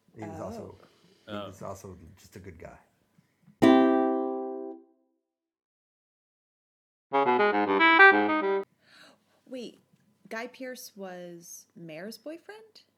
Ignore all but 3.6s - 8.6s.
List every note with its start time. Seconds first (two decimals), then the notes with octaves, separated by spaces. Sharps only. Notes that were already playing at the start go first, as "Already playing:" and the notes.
3.62 C4 E4 G4
7.13 C#3
7.25 B2
7.39 G#3
7.52 G#2
7.66 G2
7.79 E4
7.99 G4
8.12 G#2
8.28 D#4
8.42 G3